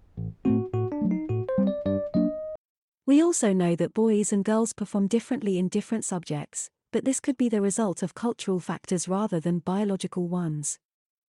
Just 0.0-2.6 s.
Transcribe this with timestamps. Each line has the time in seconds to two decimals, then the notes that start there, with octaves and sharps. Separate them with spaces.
0.17 A1
0.45 A2 A3 C4 F#4
0.73 A2 F#4
0.92 D4
1.01 F#3 A3
1.11 D#4
1.29 A2 F#4
1.49 C5
1.58 G3 C4
1.67 D5
1.85 G2 D5
2.14 F#3 A#3 D4 D#5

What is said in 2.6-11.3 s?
We also know that boys and girls perform differently in different subjects, but this could be the result of cultural factors rather than biological ones.